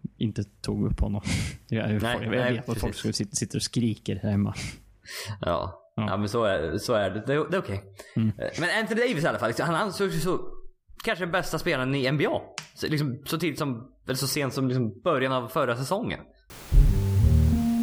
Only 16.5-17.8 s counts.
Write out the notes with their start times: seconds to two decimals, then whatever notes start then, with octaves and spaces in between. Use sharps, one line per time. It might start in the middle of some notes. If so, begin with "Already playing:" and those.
16.72 D1 G1 C#3
16.89 G2
17.19 D#2 A#2
17.52 A#3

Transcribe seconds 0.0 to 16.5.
inte tog upp honom. Jag, jag, Nej, jag nej, vet att folk sitta, sitter och skriker här hemma. Ja. Ja. ja, men så är, så är det. Det, det är okej. Mm. Eh, Men Anthony Davis i alla fall, liksom, han ansågs ju så... Kanske den bästa spelaren i NBA. Så, liksom, så tidigt som, eller så sent som liksom början av förra säsongen.